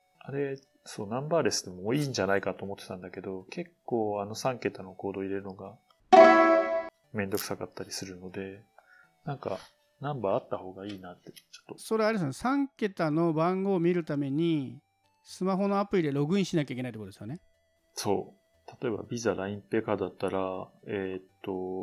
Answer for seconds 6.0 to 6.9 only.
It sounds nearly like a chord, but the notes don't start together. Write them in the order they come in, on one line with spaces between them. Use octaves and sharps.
F#4 E4 C#5 E5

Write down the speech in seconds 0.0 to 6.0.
あれ、そう、ナンバーレスでもいいんじゃないかと思ってたんだけど、結構あの3桁のコードを入れるのが